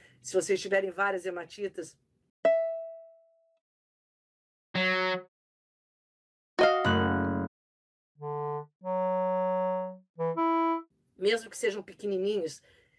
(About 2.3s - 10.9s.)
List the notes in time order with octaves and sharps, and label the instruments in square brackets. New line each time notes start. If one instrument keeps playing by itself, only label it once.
[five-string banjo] E5
[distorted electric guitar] F#3
[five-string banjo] F#4 D#5 F5
[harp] F#1 A3 F#6
[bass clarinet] D3
F#3
E3
E4